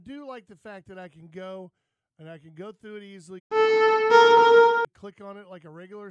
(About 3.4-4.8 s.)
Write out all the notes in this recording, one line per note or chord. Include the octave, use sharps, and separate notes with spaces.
A4
A#4
A#4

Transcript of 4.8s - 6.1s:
click on it like a regular